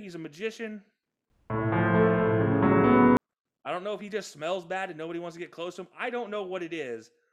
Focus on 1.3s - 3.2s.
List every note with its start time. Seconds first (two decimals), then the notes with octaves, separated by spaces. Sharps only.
1.50 A2
1.72 F3
1.94 A3
2.17 A2
2.40 C#3
2.62 F#3
2.84 B3